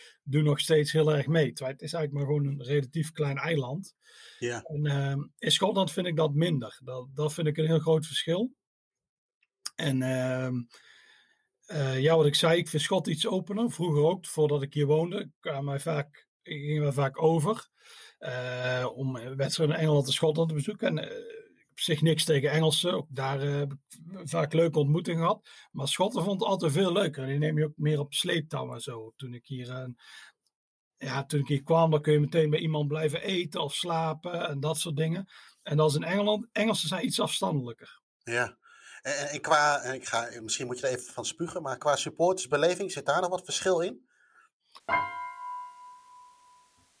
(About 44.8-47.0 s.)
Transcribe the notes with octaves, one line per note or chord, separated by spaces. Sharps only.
F5 B5 C6 G6 C7